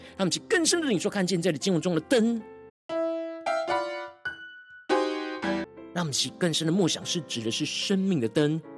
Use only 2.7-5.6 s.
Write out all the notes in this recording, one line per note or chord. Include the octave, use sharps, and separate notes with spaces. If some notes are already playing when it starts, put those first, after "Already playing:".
E4
E5 F5 G5
F4 D5 F#5 B5
F#6
D#4 F#4 G4 C5 G#5
E2 G3 G#6